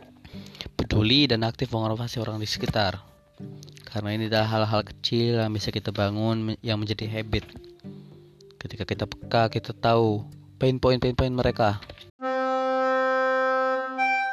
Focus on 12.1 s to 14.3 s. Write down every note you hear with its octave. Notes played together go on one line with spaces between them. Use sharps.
C4
G5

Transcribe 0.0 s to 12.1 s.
peduli dan aktif mengobservasi orang di sekitar. Karena ini adalah hal-hal kecil yang bisa kita bangun yang menjadi habit. Ketika kita peka, kita tahu pain point-pain point mereka.